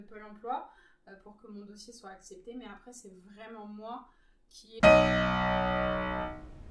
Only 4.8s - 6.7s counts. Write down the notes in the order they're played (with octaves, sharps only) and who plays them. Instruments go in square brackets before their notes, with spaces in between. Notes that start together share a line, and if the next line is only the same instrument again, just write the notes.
[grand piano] B1 D#5 D#7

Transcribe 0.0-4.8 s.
Pôle emploi, pour que mon dossier soit accepté. Mais après, c'est vraiment moi qui